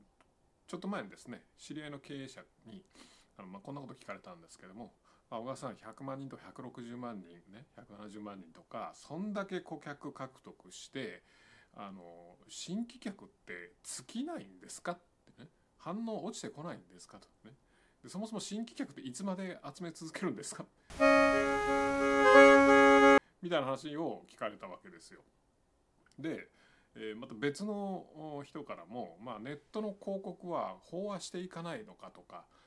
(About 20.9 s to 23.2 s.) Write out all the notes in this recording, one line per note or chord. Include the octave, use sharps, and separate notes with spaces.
C#4 D#5
G#4
C#4
G#4
C5
C#4 C#5
G#4
C#4